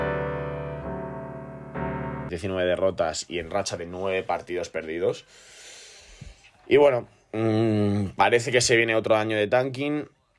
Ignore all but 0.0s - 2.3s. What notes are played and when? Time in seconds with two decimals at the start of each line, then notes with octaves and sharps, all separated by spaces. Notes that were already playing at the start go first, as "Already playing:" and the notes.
Already playing: D2 C3 F#3 A3 B4 D5
0.82 D2 C3 F#3 A3
1.75 D2 C3 F#3 A3